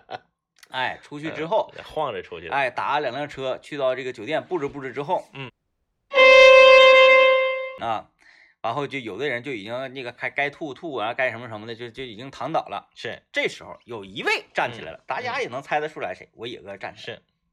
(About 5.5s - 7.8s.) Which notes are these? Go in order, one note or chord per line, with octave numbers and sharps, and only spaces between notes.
C5 C#5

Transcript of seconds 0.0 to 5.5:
哎，出去之后，呃晃着出去了。哎，打两辆车去到这个酒店布置布置之后，嗯。